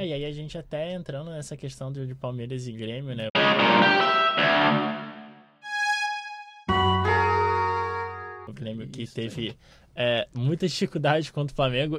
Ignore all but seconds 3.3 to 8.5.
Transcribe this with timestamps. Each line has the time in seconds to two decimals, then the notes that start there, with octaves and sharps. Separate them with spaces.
3.36 C#3 G#3
3.59 G2 A#2
3.82 G4
4.01 E5
4.38 D2
5.61 G#5
6.69 F#2 F#4 B5
7.05 G#4 A#4